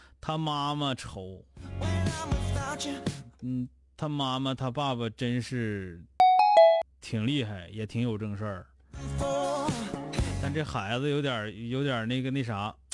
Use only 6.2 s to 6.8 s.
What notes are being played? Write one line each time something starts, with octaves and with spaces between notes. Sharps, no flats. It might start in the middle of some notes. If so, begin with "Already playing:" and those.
Already playing: F#5
G#5
E5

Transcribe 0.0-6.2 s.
她妈妈愁。嗯，他妈妈他爸爸真是